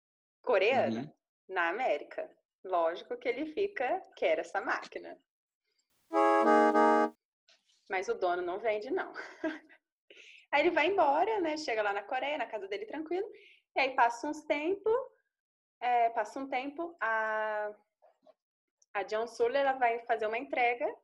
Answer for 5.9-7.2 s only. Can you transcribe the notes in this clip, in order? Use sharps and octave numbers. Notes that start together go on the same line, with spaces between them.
E4 G#4 C#5
A#3 D#4 G#4
A#3 D#4 G#4